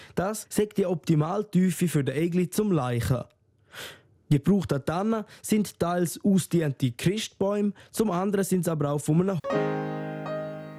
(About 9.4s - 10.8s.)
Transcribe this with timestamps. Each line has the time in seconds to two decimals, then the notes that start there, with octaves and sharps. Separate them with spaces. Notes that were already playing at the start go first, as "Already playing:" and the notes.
9.44 C#5
9.50 D#3 G#3 C4 D#5
10.26 D#5